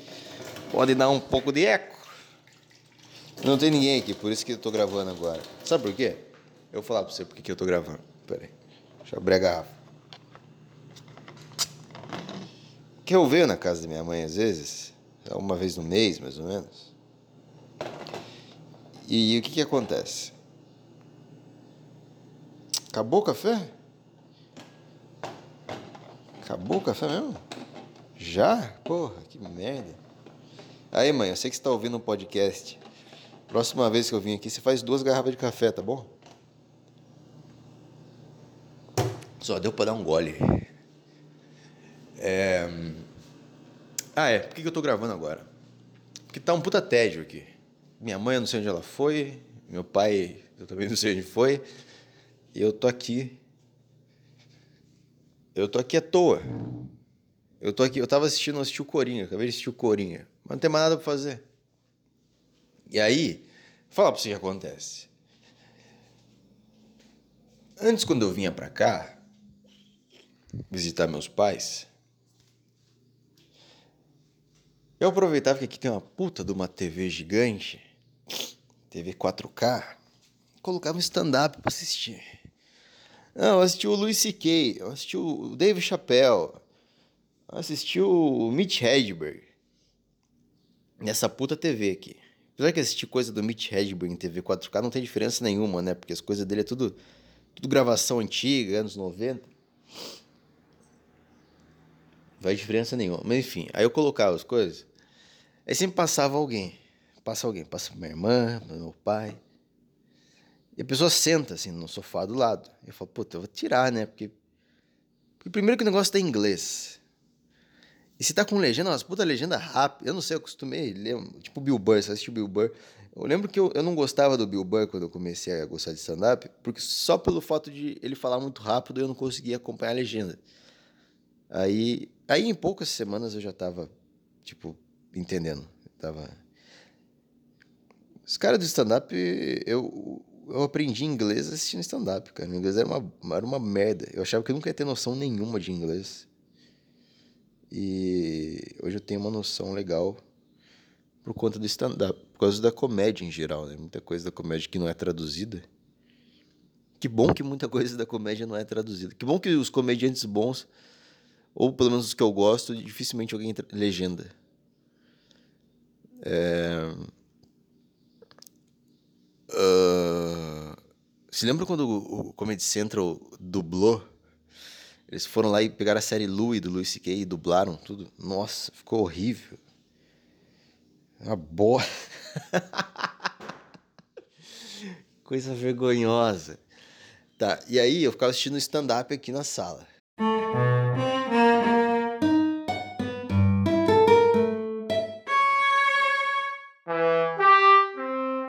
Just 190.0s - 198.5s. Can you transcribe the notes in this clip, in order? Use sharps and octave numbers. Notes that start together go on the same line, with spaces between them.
A3
B2
C4
A#3
A#3
D#4
F#5
B3
G2
E4
A4
A#4
A3
E5
C#5
E3
G4
C4